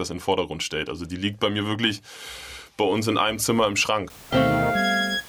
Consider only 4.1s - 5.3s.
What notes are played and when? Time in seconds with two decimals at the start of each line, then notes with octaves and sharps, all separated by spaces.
4.32 D2 B2 D#3 A3 B3 C4 G4 F5
4.75 G3 B3 G#6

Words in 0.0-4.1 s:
das in den Vordergrund stellt. Also die liegt bei mir wirklich bei uns in einem Zimmer im Schrank.